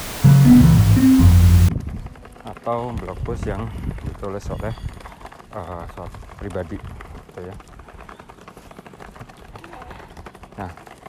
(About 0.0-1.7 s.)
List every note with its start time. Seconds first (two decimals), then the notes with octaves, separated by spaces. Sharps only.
0.24 C#3 F#3
0.45 D#1 D2 B3
0.58 C#2 A#2 E3
0.75 A1 G#2
0.96 C4
1.19 G1 F2